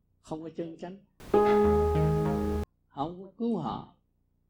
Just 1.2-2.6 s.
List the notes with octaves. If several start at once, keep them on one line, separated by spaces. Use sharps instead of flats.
G#3 G#4
D#2
D#3
D#2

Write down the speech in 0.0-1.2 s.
không có chân chánh,